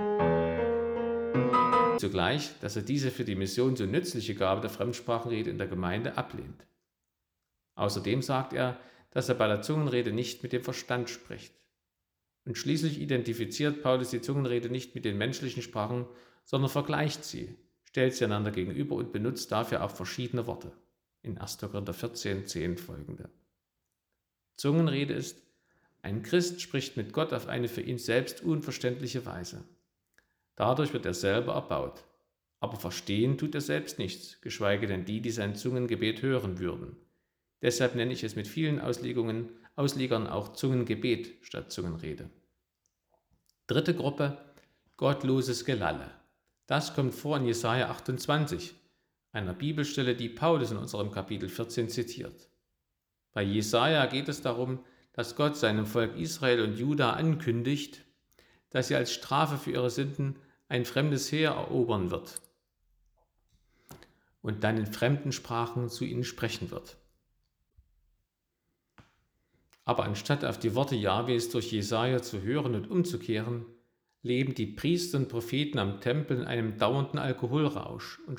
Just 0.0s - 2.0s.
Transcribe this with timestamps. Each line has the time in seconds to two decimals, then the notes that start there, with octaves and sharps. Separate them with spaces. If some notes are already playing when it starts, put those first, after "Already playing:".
Already playing: G#3
0.19 E2
0.58 A#3
0.96 A#3
1.34 B2
1.53 B5 D#6
1.72 A#3 B5 D#6